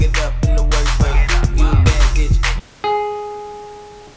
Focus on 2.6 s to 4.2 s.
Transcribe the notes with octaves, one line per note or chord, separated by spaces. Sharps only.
G#4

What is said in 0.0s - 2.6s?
it up in the worst way. You a bad bitch.